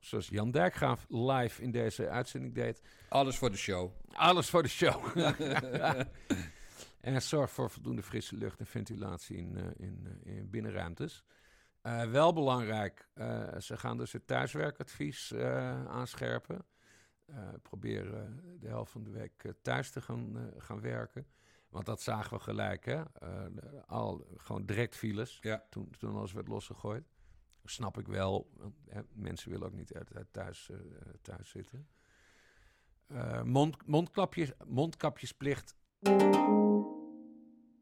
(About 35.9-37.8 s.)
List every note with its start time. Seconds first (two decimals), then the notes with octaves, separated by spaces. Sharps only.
36.05 G3 G#3 C4
36.19 A#3 D4
36.33 C4 D#4
36.48 G#3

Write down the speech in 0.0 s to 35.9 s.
Zoals Jan Dijkgraaf live in deze uitzending deed. Alles voor de show. Alles voor de show. en zorg voor voldoende frisse lucht en ventilatie in, eh, in, eh, in binnenruimtes. Eh, wel belangrijk, ze gaan dus het thuiswerkadvies eh, aanscherpen. Probeer eh, de helft van de week thuis te gaan, gaan werken. Want dat zagen we gelijk, hè? Al gewoon direct files Ja. toen, toen alles werd losgegooid. Snap ik wel. hè, mensen willen ook niet uit, uit thuis, thuis zitten. Mond, mondkapjes, mondkapjesplicht